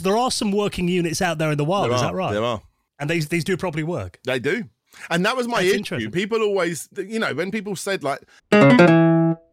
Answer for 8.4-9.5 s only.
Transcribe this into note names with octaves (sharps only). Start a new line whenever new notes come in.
G#3
C#3
B3
F3
E3